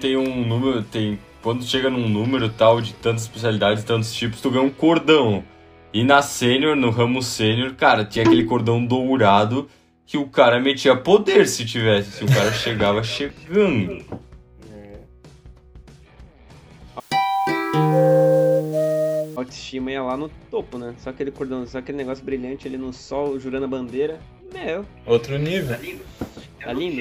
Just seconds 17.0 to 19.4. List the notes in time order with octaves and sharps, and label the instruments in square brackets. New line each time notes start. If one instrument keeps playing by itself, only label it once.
[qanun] G5 B5
E4 G4
D#3
[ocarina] C5
D#5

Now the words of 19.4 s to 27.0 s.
autoestima ia lá no topo, né? Só aquele cordão, só aquele negócio brilhante ali no sol, jurando a bandeira. Meu. Outro nível. Eu tá lindo?